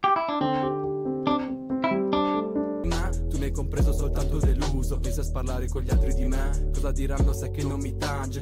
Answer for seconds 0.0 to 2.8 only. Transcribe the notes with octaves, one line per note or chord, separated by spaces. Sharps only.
G4
E4
D4
D3 C4
G4
G4
C4
C4 D4
C4
C4
E4
G3
D4 C5
A3
D4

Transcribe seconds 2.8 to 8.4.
me, tu mi hai compreso soltanto deluso. Pensi a sparlare con gli altri di me? Cosa diranno se che non mi tange?